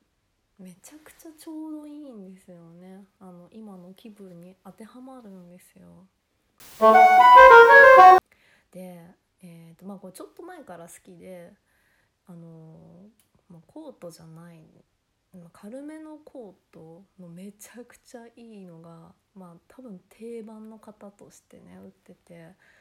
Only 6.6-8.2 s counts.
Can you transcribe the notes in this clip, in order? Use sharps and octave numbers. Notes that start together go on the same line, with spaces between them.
A3
F#5
B5
C5
A#4
C#5
C5
F#4